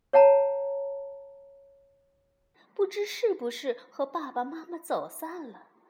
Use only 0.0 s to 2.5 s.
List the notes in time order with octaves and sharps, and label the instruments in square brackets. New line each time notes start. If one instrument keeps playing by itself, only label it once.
[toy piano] C#5 F#5 A5 A#5